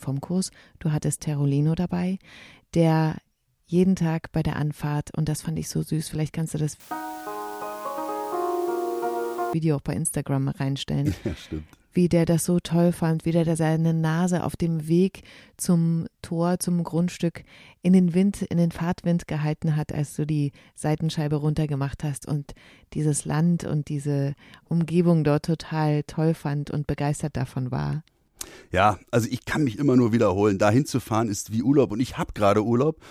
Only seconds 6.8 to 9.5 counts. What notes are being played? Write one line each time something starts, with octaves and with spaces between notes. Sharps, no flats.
D#4 F#5
G#3
G#3 D#5
C#5
D#4
G#4
F4 F#4
A#3
A#3 A#4
F4